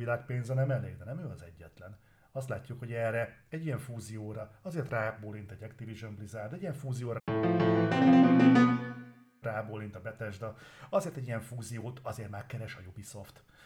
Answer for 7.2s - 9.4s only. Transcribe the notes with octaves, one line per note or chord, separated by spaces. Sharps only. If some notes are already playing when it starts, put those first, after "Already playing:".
A2
F3
A2
E3
C3 C4
C4
F3
C4
B2 C4
B2 C4
B2 B3